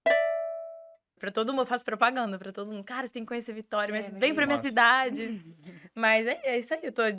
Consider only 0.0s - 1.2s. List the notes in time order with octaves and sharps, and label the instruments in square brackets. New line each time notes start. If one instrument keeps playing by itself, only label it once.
[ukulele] D5 E5